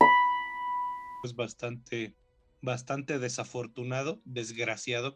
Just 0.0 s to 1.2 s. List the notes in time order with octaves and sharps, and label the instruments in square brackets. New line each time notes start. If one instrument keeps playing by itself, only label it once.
[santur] B5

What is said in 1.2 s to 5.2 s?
es bastante, bastante desafortunado, desgraciado,